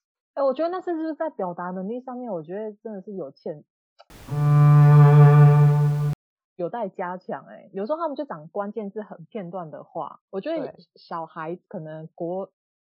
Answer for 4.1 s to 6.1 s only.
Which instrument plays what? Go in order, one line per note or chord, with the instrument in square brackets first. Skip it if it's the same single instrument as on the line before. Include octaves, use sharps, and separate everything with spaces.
[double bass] D3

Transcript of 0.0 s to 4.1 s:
哎、欸，我觉得那是不是在表达能力上面，我觉得真的是有欠。